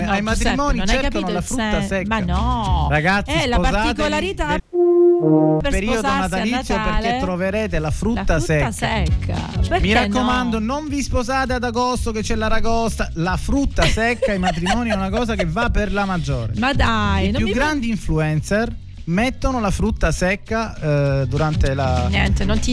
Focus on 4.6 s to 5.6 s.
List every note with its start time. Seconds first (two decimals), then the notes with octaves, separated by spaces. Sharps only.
4.74 F4
5.21 D#3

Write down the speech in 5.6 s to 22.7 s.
per periodo natalizio Natale. perché troverete la frutta, La frutta secca. secca. Mi raccomando, no? non vi sposate ad agosto che c'è l'aragosta. La frutta secca ai matrimoni è una cosa che va per la maggiore. Ma dai, I più mi grandi influencer mettono la frutta secca eh, durante la. Niente, non ti